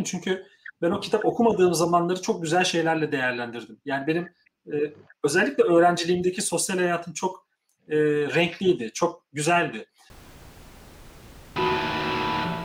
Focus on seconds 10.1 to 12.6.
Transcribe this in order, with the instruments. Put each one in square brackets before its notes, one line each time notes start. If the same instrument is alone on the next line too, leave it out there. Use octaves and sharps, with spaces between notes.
[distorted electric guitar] D#2 E3 [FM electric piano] F#4 A5 B5